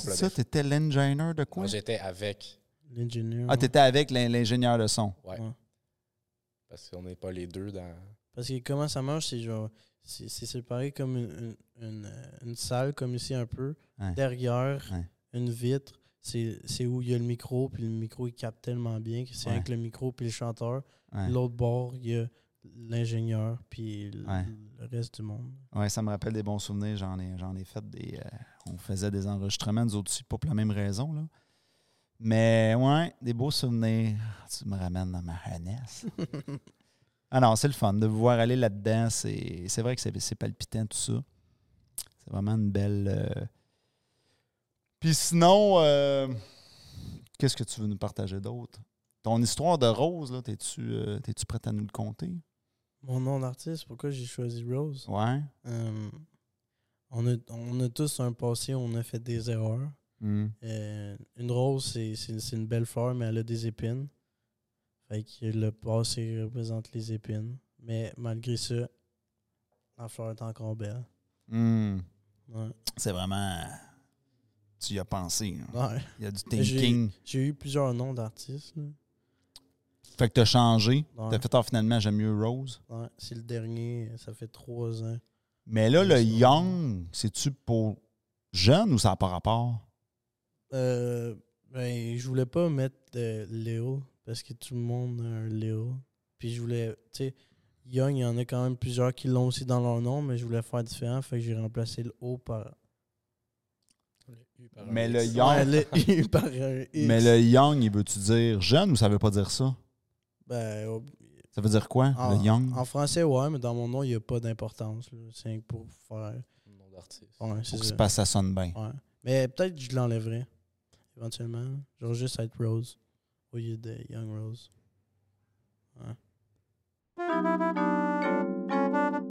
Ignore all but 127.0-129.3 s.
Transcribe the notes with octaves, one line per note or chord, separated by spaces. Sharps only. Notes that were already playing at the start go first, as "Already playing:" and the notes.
F4
F#3 B3 D#4 E4 G4
E4
E4
F#3 B3 D4 D#4 G4
G3 C4 F4 A4 C#5
G3 C4 C#4 F4 A4 C#5
D4
D4